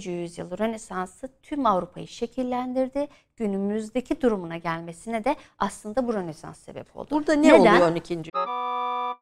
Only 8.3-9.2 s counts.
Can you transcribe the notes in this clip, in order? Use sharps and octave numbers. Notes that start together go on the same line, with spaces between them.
F#3 G#4 D#6 E6
B3 D6